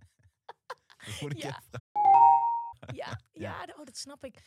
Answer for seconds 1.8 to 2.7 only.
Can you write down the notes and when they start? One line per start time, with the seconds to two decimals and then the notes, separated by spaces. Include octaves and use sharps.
1.96 G#5
2.05 G5
2.14 A#5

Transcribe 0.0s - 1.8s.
Dat moet ik Ja.